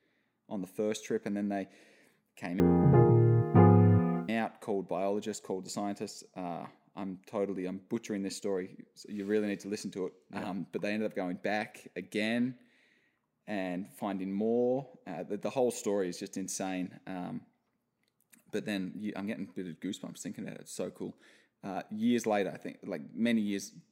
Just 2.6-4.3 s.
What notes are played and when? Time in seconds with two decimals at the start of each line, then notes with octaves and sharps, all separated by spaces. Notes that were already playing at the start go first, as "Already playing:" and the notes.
Already playing: F2 F3 A#3 F4 G#4
2.83 C#3
2.93 B2 D#3 A#3 F4 G#4
3.09 A#2
3.54 G#2 F3 B3 F4 G#4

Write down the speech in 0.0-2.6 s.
on the first trip and then they came